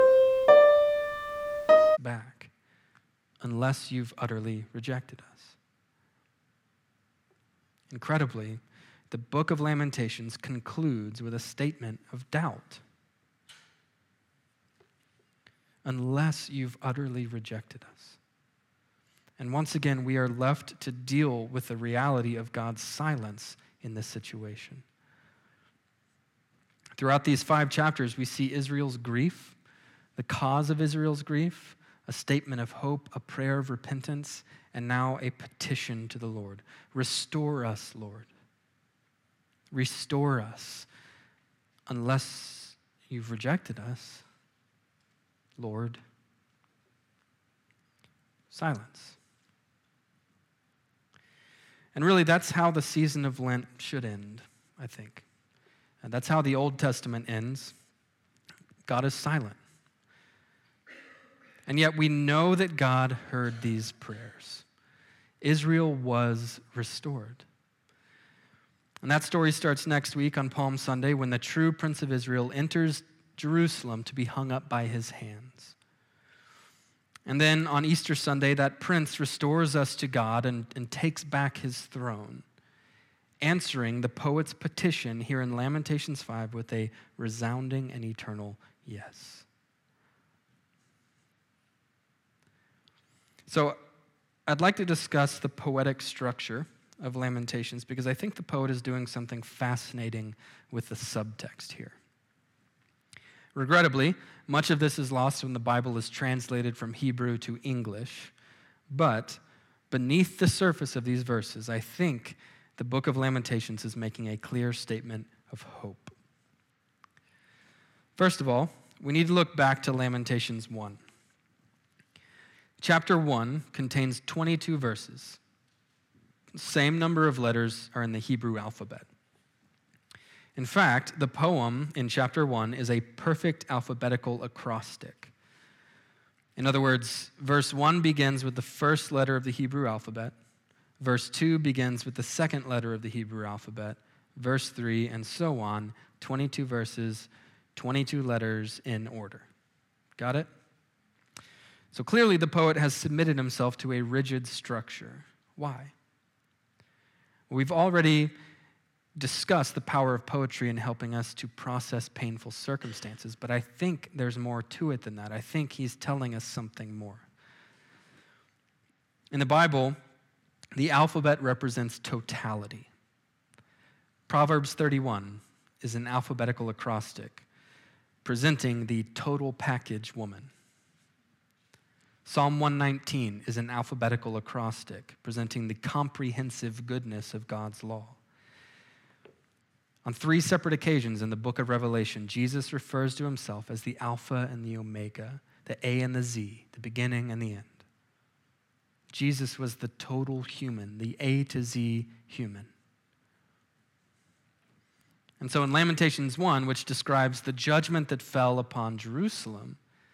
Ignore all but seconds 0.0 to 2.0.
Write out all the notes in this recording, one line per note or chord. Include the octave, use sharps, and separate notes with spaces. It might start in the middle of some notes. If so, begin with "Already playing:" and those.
Already playing: C5
D5
D#5